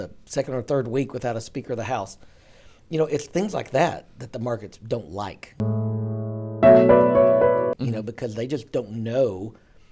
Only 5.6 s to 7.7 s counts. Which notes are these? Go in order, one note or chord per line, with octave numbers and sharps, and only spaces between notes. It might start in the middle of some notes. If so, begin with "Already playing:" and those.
Already playing: A2 G#3
B2 F#3 A3 C#5 E5
B4 D5
C#5
B4